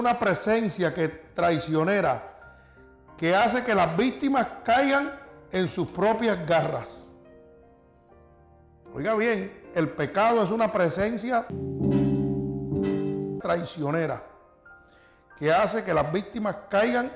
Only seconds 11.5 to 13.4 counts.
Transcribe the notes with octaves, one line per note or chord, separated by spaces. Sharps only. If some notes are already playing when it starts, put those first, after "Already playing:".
Already playing: F2 C#3 G3
C#2 C#3 G3 D4
D3 G3 D4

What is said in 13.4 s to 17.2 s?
traicionera que hace que las víctimas caigan